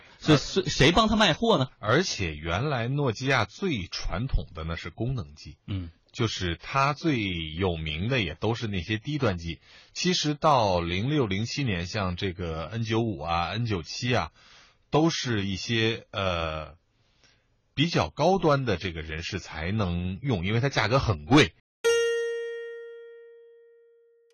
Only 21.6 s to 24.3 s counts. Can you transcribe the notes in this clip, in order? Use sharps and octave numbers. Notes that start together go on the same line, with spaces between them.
A#4 A#5